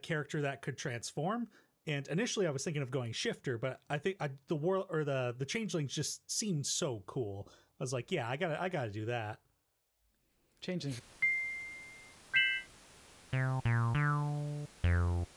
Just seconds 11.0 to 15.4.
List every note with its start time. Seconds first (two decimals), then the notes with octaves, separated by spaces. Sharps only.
11.22 C7
12.34 G6 B6 C7 E7 F#7
13.33 C3
13.65 A#2
13.95 D3
14.84 F2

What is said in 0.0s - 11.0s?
character that could transform. And initially, I was thinking of going shifter, but I think I, the world or the the changelings just seemed so cool. I was like, yeah, I gotta I gotta do that. Changelings